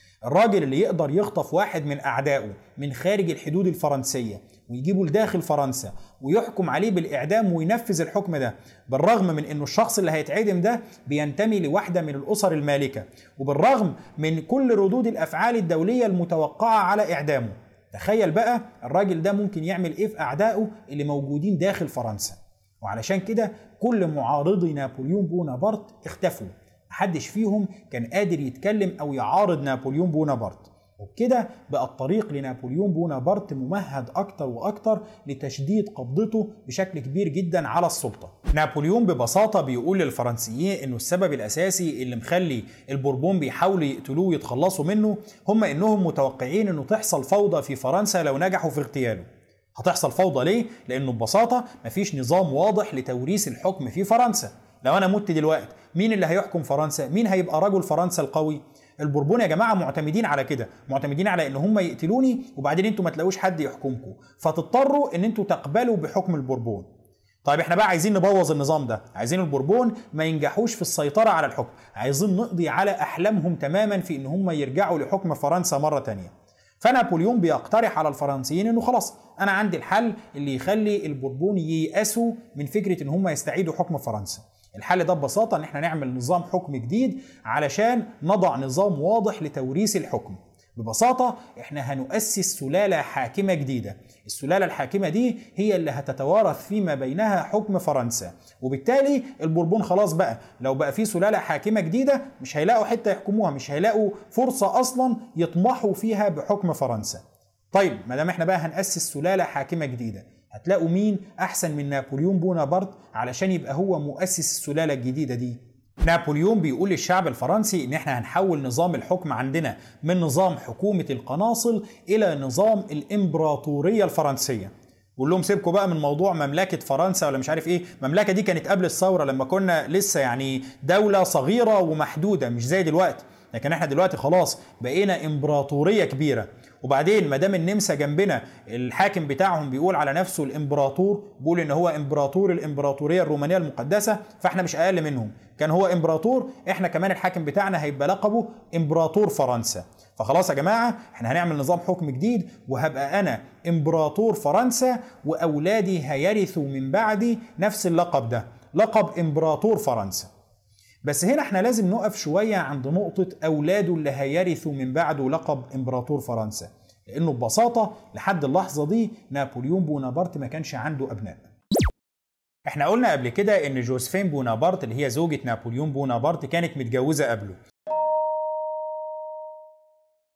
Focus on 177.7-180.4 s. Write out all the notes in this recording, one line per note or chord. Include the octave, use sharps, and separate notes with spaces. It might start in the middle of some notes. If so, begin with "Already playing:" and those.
D#5 A#5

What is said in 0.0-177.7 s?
الراجل اللي يقدر يخطف واحد من أعدائه من خارج الحدود الفرنسية ويجيبه لداخل فرنسا ويحكم عليه بالإعدام وينفذ الحكم ده بالرغم من إنه الشخص اللي هيتعدم ده بينتمي لواحدة من الأسر المالكة وبالرغم من كل ردود الأفعال الدولية المتوقعة على إعدامه. تخيل بقى الراجل ده ممكن يعمل إيه في أعدائه اللي موجودين داخل فرنسا. وعلشان كده كل معارضي نابليون بونابرت اختفوا محدش فيهم كان قادر يتكلم أو يعارض نابليون بونابرت. وبكده بقى الطريق لنابليون بونابرت ممهد أكتر وأكتر لتشديد قبضته بشكل كبير جدا على السلطة نابليون ببساطة بيقول للفرنسيين إنه السبب الأساسي اللي مخلي البوربون بيحاولوا يقتلوه ويتخلصوا منه هم إنهم متوقعين إنه تحصل فوضى في فرنسا لو نجحوا في اغتياله هتحصل فوضى ليه؟ لأنه ببساطة مفيش نظام واضح لتوريث الحكم في فرنسا لو أنا مت دلوقتي مين اللي هيحكم فرنسا؟ مين هيبقى رجل فرنسا القوي؟ البوربون يا جماعة معتمدين على كده معتمدين على إن هم يقتلوني وبعدين أنتوا ما تلاقوش حد يحكمكم فتضطروا إن أنتوا تقبلوا بحكم البوربون. طيب إحنا بقى عايزين نبوظ النظام ده عايزين البوربون ما ينجحوش في السيطرة على الحكم عايزين نقضي على أحلامهم تماما في إن هم يرجعوا لحكم فرنسا مرة تانية. فنابليون بيقترح على الفرنسيين إنه خلاص أنا عندي الحل اللي يخلي البوربون ييأسوا من فكرة إن هم يستعيدوا حكم فرنسا. الحل ده ببساطة إن إحنا نعمل نظام حكم جديد علشان نضع نظام واضح لتوريث الحكم. ببساطة إحنا هنؤسس سلالة حاكمة جديدة. السلالة الحاكمة دي هي اللي هتتوارث فيما بينها حكم فرنسا. وبالتالي البوربون خلاص بقى لو بقى في سلالة حاكمة جديدة مش هيلاقوا حتة يحكموها مش هيلاقوا فرصة أصلا يطمحوا فيها بحكم فرنسا. طيب ما دام إحنا بقى هنأسس سلالة حاكمة جديدة هتلاقوا مين أحسن من نابليون بونابرت علشان يبقى هو مؤسس السلالة الجديدة دي. نابليون بيقول للشعب الفرنسي إن إحنا هنحول نظام الحكم عندنا من نظام حكومة القناصل إلى نظام الإمبراطورية الفرنسية. قول لهم سيبكم بقى من موضوع مملكة فرنسا ولا مش عارف إيه. المملكة دي كانت قبل الثورة لما كنا لسه يعني دولة صغيرة ومحدودة مش زي دلوقتي. لكن إحنا دلوقتي خلاص بقينا إمبراطورية كبيرة. وبعدين ما دام النمسا جنبنا الحاكم بتاعهم بيقول على نفسه الإمبراطور بيقول إن هو إمبراطور الإمبراطورية الرومانية المقدسة فإحنا مش أقل منهم. كان هو إمبراطور إحنا كمان الحاكم بتاعنا هيبقى لقبه إمبراطور فرنسا. فخلاص يا جماعة إحنا هنعمل نظام حكم جديد وهبقى أنا إمبراطور فرنسا وأولادي هيرثوا من بعدي نفس اللقب ده. لقب إمبراطور فرنسا. بس هنا إحنا لازم نقف شوية عند نقطة أولاده اللي هيرثوا من بعده لقب إمبراطور فرنسا. لأنه ببساطة لحد اللحظة دي نابليون بونابرت ما كانش عنده أبناء. إحنا قلنا قبل كده إن جوزفين بونابرت اللي هي زوجة نابليون بونابرت كانت متجوزة قبله